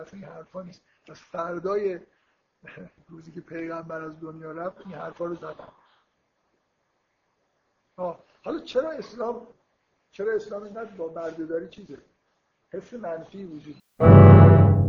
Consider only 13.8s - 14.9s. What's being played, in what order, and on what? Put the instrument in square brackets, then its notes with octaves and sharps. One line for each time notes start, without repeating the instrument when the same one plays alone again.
[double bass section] F1 G2 C#3 E3